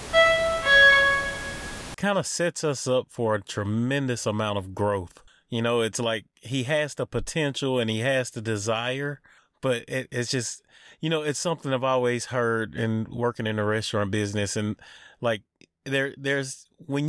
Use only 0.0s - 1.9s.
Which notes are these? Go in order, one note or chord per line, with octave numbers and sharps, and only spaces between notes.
E5
C#5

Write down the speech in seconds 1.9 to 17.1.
kind of sets us up for a tremendous amount of growth. You know, it's like he has the potential and he has the desire, but it, it's just, you know, it's something I've always heard in working in the restaurant business. And like there, there's, when